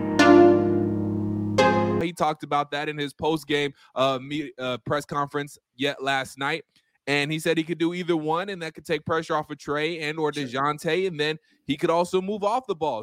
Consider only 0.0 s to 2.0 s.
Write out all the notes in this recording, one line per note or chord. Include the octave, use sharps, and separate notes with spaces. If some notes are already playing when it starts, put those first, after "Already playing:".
Already playing: G#2 F3 A#3 D#4 A#4
D4 F4
G#2 F3 C4 G#4 C5